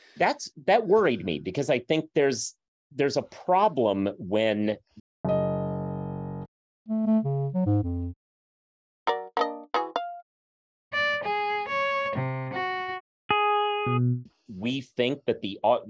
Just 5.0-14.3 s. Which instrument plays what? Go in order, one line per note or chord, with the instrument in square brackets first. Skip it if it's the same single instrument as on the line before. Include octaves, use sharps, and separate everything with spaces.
[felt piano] F#1 D#5
[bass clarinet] A3
A3
C#3
F#3
G#2
F2
[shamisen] F#3 A#4 D5
A#3 D4 D#5
E3 F#4 G#4
F5
[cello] D5
G#4
C#5
C3
F#4
[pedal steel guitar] G#4
[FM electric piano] B2